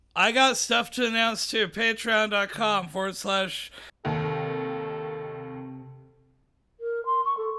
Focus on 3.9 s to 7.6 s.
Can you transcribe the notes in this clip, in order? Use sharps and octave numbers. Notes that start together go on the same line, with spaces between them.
D#2 C3 D#3 A4
A#4
C6
C#6
A4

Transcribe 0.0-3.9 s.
I got stuff to announce too. Patreon.com forward slash